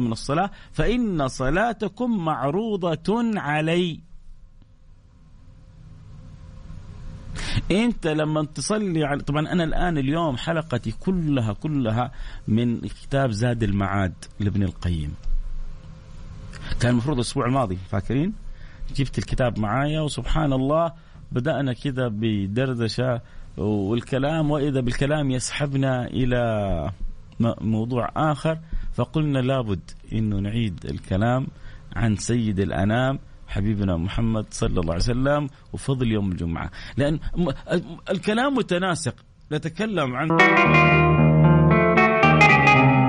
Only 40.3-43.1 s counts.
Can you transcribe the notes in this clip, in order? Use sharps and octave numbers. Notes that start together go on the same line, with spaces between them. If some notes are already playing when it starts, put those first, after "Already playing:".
Already playing: E3
G3 F#4
F4
D#2
F4
D#2
D#2
F3
A3
A3 F#4
D#2 G4
G#4
C#2 G4
G#4
C3